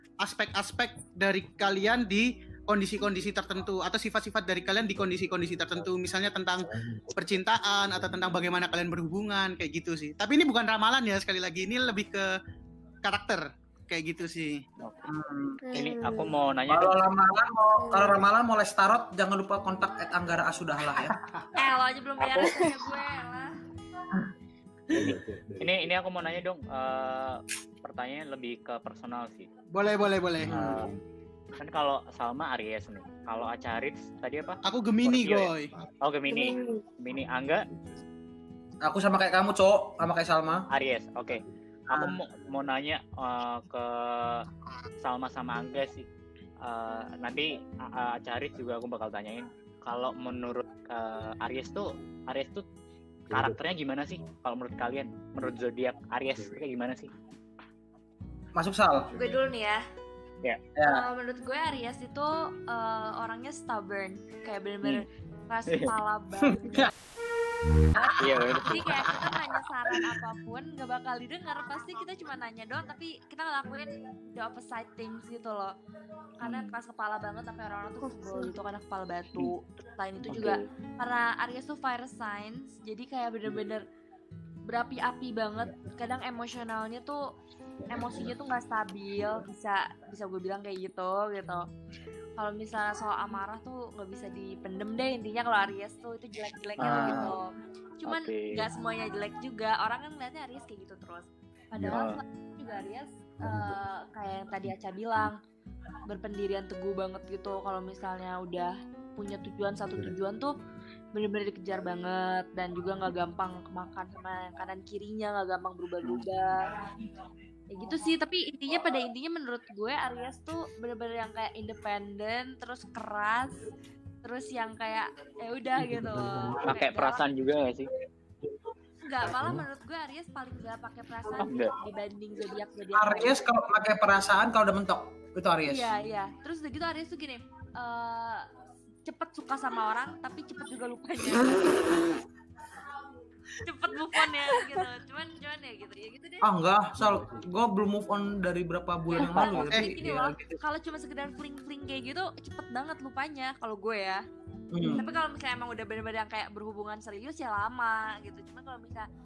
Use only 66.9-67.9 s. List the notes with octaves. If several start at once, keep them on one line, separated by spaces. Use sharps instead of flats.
A#4
D#2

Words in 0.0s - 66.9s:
aspek-aspek dari kalian di kondisi-kondisi tertentu atau sifat-sifat dari kalian di kondisi-kondisi tertentu misalnya tentang percintaan atau tentang bagaimana kalian berhubungan kayak gitu sih tapi ini bukan ramalan ya sekali lagi ini lebih ke karakter kayak gitu sih Hmm. Ini aku mau nanya Kalau ramalan mau kalau ramalan mau les tarot jangan lupa kontak at Anggara Asudahlah ya. Eh lo aja belum punya gue lah. Ini ini aku mau nanya dong. eh, pertanyaan lebih ke personal sih. boleh boleh boleh Eh, kan kalau Salma Aries nih. Kalau Acarit tadi apa? aku Gemini Scorpio ya? goy Oh Gemini. Gemini Angga Aku sama kayak kamu, Cok, sama kayak Salma. Aries. Oke. Aku Ah. mau, mau nanya eh, ke Salma sama Angga sih. Eh, nanti uh, Acarit juga aku bakal tanyain. Kalau menurut eh, Aries tuh Aries tuh karakternya gimana sih? Kalau menurut kalian, menurut zodiak Aries itu kayak gimana sih? Masuk Sal. Gue dulu nih ya. Ya. Uh, menurut gue Aries itu uh, orangnya stubborn, kayak bener-bener keras kepala banget.